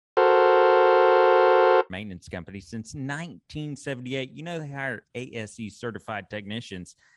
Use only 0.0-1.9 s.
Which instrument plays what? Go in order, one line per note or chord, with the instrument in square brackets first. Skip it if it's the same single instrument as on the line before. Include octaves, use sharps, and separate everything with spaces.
[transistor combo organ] F#4 A4 A#4 C5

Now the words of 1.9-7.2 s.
maintenance company since 1978. You know, they hire ASE certified technicians